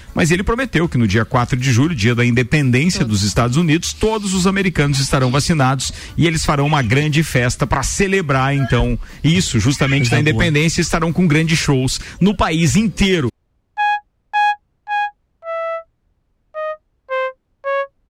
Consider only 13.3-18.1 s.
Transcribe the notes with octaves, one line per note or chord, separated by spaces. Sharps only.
G#5
G#5
G#5
E5
D#5
C5
C#5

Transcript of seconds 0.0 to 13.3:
mas ele prometeu que no dia 4 de julho, dia da independência todos. dos Estados Unidos, todos os americanos estarão vacinados e eles farão uma grande festa para celebrar então isso, justamente da independência, boa. estarão com grandes shows no país inteiro.